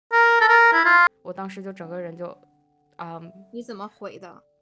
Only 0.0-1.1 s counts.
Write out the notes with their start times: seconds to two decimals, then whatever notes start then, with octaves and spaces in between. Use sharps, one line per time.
0.12 A#4
0.41 A4
0.48 A#4
0.73 E4
0.85 F4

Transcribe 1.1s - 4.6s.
我当时就整个人就，啊，你怎么回的？